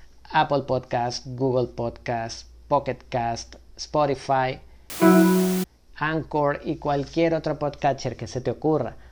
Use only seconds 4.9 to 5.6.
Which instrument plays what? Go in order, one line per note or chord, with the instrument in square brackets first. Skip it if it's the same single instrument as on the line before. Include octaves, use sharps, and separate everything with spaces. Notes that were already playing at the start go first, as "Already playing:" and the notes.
[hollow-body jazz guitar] F#3 [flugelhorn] E4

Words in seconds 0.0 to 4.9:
Apple Podcast, Google Podcast, Pocket Cast, Spotify,